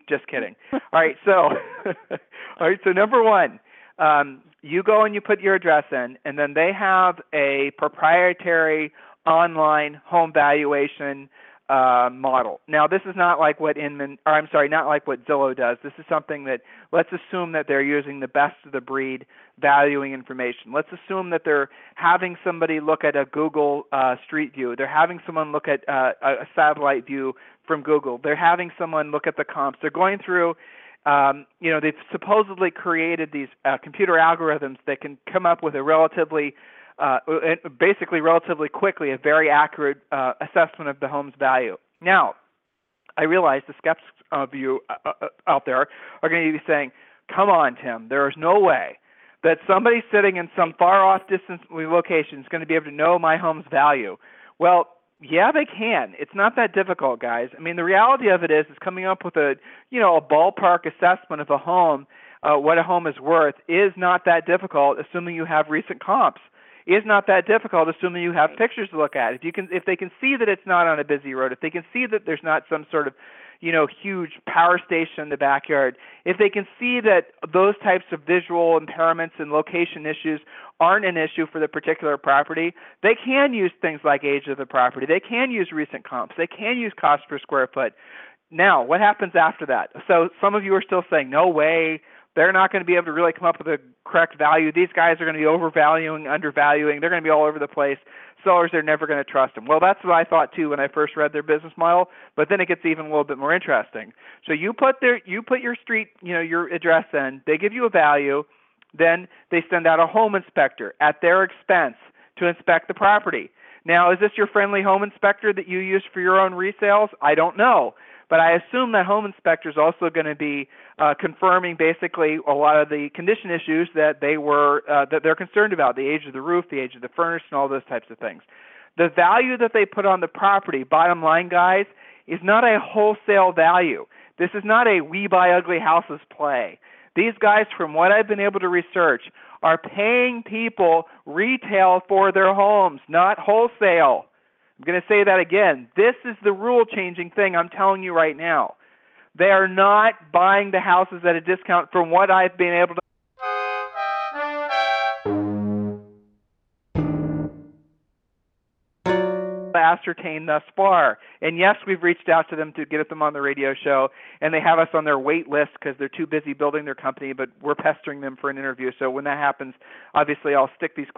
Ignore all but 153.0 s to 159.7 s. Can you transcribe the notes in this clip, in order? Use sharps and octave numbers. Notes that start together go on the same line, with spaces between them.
G#4 C5 F#5 D#6
D#5 E5 G5
D4
C#5 E5 G5
G#2
D1 G1 D#3 D4
F#3 F4 F#4 D5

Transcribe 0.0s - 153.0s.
Just kidding. all right. So, all right. So number one, um, you go and you put your address in, and then they have a proprietary online home valuation uh, model. Now, this is not like what Inman, or I'm sorry, not like what Zillow does. This is something that let's assume that they're using the best of the breed valuing information. Let's assume that they're having somebody look at a Google uh, Street View. They're having someone look at uh, a satellite view from Google. They're having someone look at the comps. They're going through. Um, you know, they've supposedly created these uh, computer algorithms that can come up with a relatively uh, basically relatively quickly a very accurate uh, assessment of the home's value. Now, I realize the skeptics of you uh, uh out there are going to be saying, "Come on, Tim, there is no way that somebody sitting in some far off distance location is going to be able to know my home's value." Well, yeah, they can. It's not that difficult, guys. I mean, the reality of it is, is coming up with a, you know, a ballpark assessment of a home, uh, what a home is worth, is not that difficult, assuming you have recent comps is not that difficult assuming you have pictures to look at. If you can if they can see that it's not on a busy road, if they can see that there's not some sort of you know, huge power station in the backyard, if they can see that those types of visual impairments and location issues aren't an issue for the particular property, they can use things like age of the property. They can use recent comps. They can use cost per square foot. Now, what happens after that? So some of you are still saying, no way, they're not going to be able to really come up with a correct value. These guys are going to be overvaluing, undervaluing. They're going to be all over the place. Sellers, they're never going to trust them. Well, that's what I thought too when I first read their business model. But then it gets even a little bit more interesting. So you put their, you put your street, you know, your address in. They give you a value. Then they send out a home inspector at their expense to inspect the property. Now, is this your friendly home inspector that you use for your own resales? I don't know. But I assume that home inspector is also going to be uh, confirming basically a lot of the condition issues that they were uh, that they're concerned about, the age of the roof, the age of the furnace, and all those types of things. The value that they put on the property, bottom line, guys, is not a wholesale value. This is not a we buy ugly houses play. These guys, from what I've been able to research, are paying people retail for their homes, not wholesale. I'm going to say that again. This is the rule changing thing I'm telling you right now. They are not buying the houses at a discount from what I've been able to